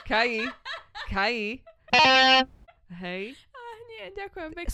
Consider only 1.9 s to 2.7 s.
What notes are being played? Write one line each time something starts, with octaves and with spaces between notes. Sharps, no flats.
B3
D#4
C4